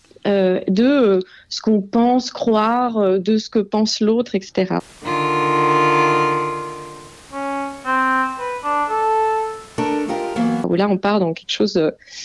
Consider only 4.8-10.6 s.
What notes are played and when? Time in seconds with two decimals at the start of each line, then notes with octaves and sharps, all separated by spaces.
5.03 D3 D#3 F4
7.33 C#4
7.86 C4
8.39 B4
8.64 D4
8.89 A4
9.78 A3 D4 A4 A#4
10.08 G#3 F4 G4 A#4
10.36 E3 F#3 A#3 B3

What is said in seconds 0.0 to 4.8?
euh, de euh, ce qu'on pense croire, euh, de ce que pense l'autre, etc.